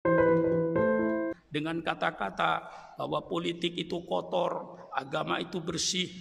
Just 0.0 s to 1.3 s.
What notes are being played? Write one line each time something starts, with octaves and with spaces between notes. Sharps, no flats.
E3 C5
B4
E3
B4
E3
A3 C5
E4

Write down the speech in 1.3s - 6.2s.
dengan kata-kata bahwa politik itu kotor, agama itu bersih,